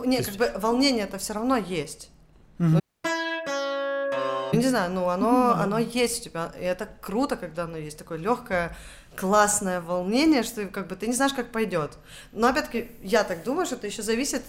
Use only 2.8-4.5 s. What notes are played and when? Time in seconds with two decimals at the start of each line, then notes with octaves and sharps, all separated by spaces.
3.04 E4
3.46 C#4
4.12 C3